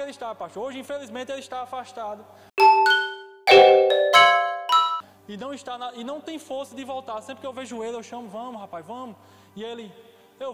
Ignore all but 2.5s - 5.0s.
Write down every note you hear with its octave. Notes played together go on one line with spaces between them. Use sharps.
G4 A5
F#6 G7
G4 B4 C5 D#5 F#5 G5
D5
F5 C6 E6 G#6 C#7 F#7
B5 E6